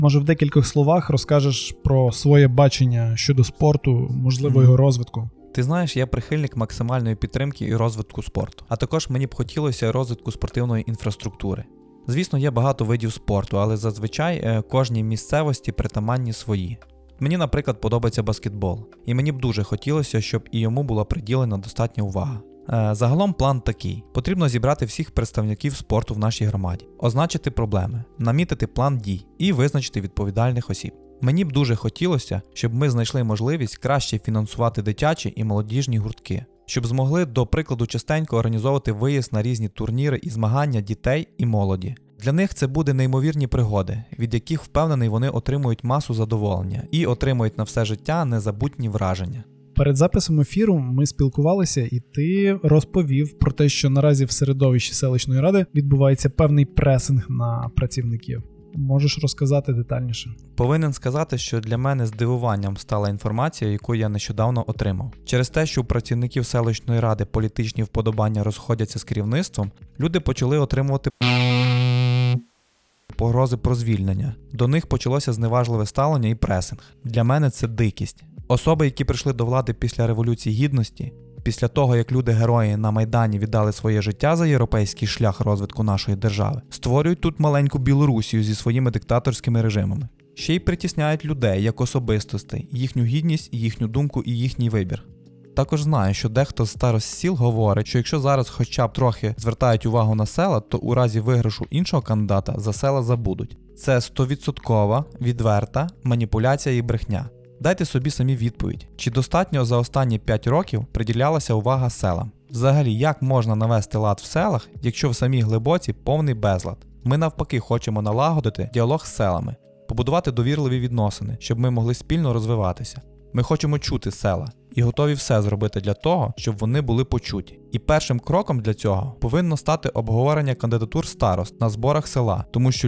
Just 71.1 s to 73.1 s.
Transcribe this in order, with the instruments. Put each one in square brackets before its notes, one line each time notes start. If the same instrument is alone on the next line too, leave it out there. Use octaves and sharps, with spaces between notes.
[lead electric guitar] B2